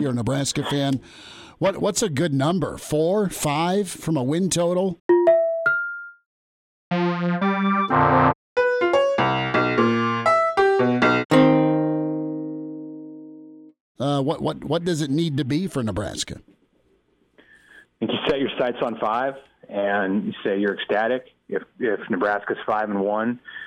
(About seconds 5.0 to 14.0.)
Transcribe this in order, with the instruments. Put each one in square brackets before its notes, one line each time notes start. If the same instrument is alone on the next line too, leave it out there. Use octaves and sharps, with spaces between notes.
[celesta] F4
E5
F6
[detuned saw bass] F3
[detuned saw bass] G3 [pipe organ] D6
[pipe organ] F2 A#2 D3 [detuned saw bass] C4
[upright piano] B4
F4
C#5
C2
B1
A#2
E5
G4
B2
B1
[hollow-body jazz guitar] D#3 C4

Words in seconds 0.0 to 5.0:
If you're a Nebraska fan, what what's a good number? Four, five from a win total?